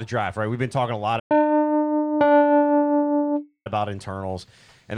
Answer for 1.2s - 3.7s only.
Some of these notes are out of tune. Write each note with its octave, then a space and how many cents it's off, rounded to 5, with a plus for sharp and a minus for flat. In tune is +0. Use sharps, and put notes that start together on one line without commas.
D4 +45
D4 -10